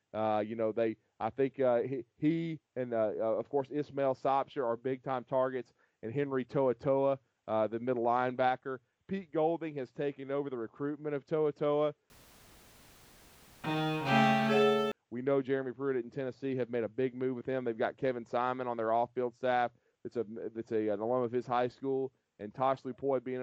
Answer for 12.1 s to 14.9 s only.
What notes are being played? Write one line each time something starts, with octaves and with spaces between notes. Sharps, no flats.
D#3
C#3 A3 G4
G#4 A4 C#5 F#5